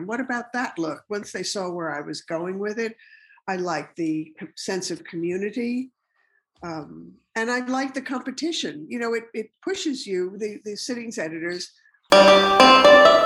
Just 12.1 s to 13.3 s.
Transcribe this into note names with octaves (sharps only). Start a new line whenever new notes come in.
G3
G4
C4
D5
E5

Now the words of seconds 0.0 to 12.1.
And what about that look? Once they saw where I was going with it, I liked the sense of community. Um, and I like the competition. You know, it, it pushes you, the, the sittings editors,